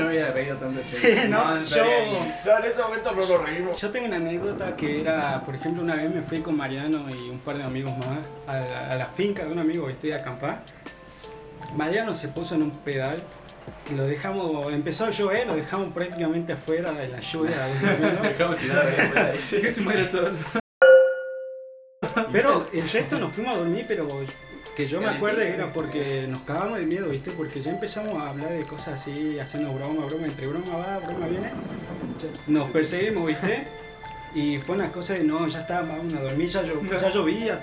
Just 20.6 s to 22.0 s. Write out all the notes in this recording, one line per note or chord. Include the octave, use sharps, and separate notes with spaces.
C5